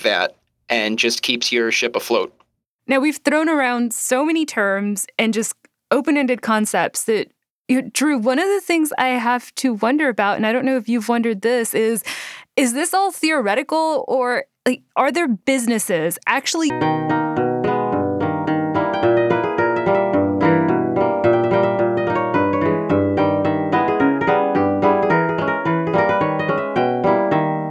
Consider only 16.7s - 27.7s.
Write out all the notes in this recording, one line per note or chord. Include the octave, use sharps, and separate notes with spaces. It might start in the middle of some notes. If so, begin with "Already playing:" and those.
Already playing: B2 D#4 D#5
D#3 G5
A#3 D#4
B2
G#3 B3
G2
D#3 A#3
D#3
G3 A#3 E4
G5
A#2 E5
D#5
A#3 E4 B4
G#4
A#2 A#4
E5
G3 A#3
E5
G2
E3 A#3 E4
B2
G3 A#3
A#2 E5
G5
E5
G3 A#3 G5
E5
A#2
D#5
A#3 D#4
C#5
G2 B4
C#5
E3 G#3
G2 E5
D#3 G3 G5
D#3 E5
G#3 B3 E4 D#5
G#4
C#3 A#4
A#4
G3 B3 G#4
G2 G4
G3 B3 E4 G#4
G#4
E3 A#4
G#4
G#3 C#4
A#4
E3 B4
G#4
G3 A#3 A#4
B4
D#3 C#5
D#5
G#3 C#4
E5
B2 G5
G3 A#3 E4
D#3 E5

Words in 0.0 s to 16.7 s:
that, and just keeps your ship afloat. Now, we've thrown around so many terms and just open ended concepts that you know, Drew, one of the things I have to wonder about, and I don't know if you've wondered this, is is this all theoretical or like are there businesses actually